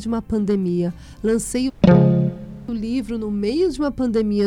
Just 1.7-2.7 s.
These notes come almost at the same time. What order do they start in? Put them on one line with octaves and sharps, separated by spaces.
G3 F3 C#3 G#3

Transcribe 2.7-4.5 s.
o livro no meio de uma pandemia